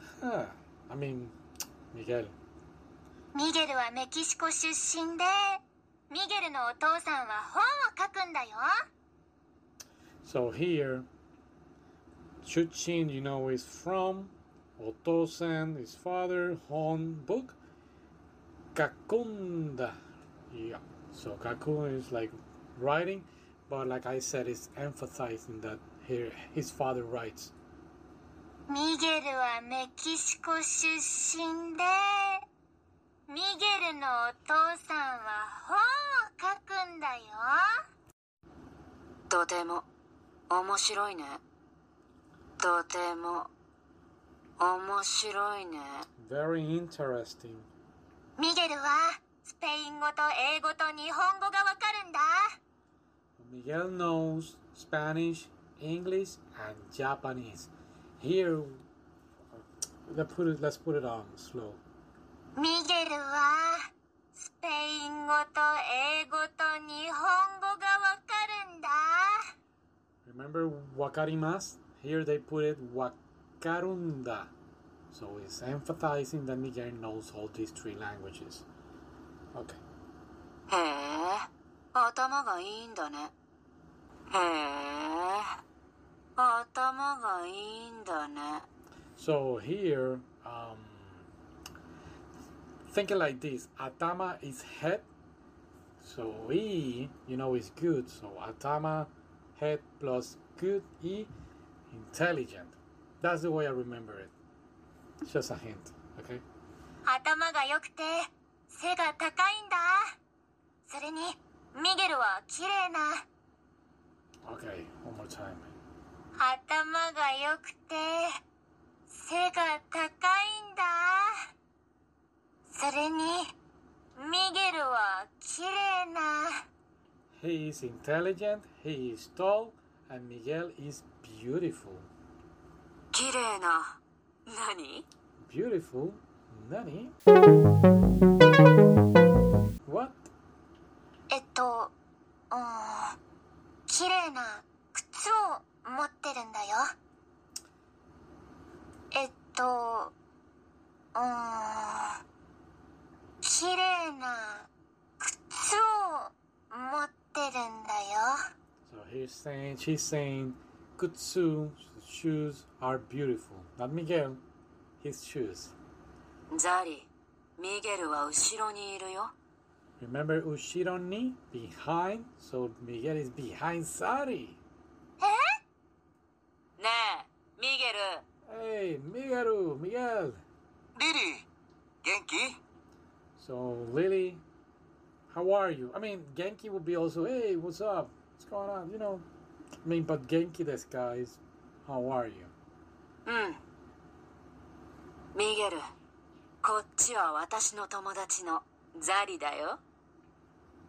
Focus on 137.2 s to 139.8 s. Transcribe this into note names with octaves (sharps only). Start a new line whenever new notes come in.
F#3 G#4
F#4
D#3 G#4
G#2
F#3
G#1
F#3
D#3 B4
C#5
D#3
B4
G#3
G#2
F3 B4
A#1
G#2